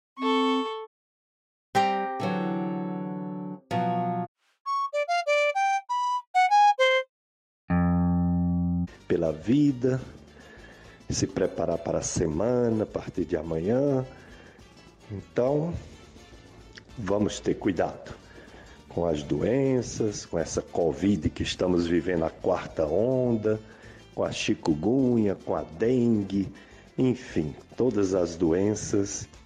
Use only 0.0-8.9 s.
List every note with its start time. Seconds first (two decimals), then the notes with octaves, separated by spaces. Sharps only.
0.19 C4 A4 C#6
1.75 G3 C4 G4 A#5
2.20 D3 E3 F#3
3.71 B2 F3 F#3
4.66 C#6
4.93 D5
5.08 F5
5.26 D5
5.55 G5
5.89 B5
6.34 F#5
6.50 G#5
6.78 C5
7.70 F2